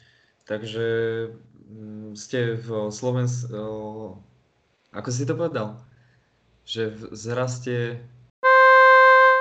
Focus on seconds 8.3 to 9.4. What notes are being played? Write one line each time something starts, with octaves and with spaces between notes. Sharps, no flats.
C5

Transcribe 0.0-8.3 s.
takže mm, ste v Slovensku, ako si to povedal? Že zrastie